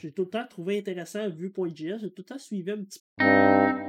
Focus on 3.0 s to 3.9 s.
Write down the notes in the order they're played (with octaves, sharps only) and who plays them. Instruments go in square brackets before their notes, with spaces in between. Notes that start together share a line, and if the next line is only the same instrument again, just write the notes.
[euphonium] G2 [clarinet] C4 [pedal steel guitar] D#4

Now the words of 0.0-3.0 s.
l'ai tout le temps trouvé intéressant, Vue.js. J'ai tout le temps suivi un petit